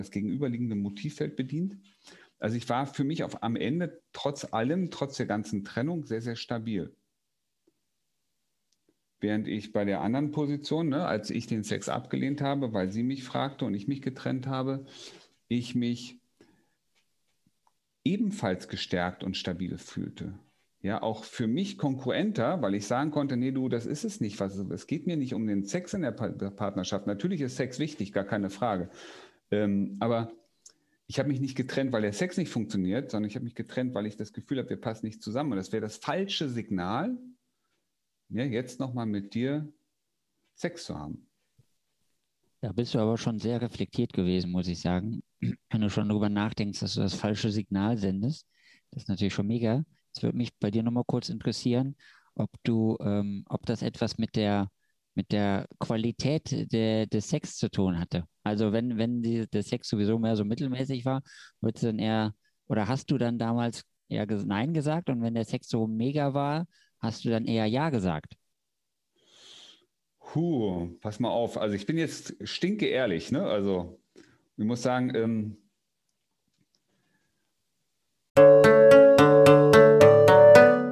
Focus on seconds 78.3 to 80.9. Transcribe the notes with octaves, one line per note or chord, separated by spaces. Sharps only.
D3 C#5
A3
C#4
D3
D3
A3
A2 D5
F#3
B3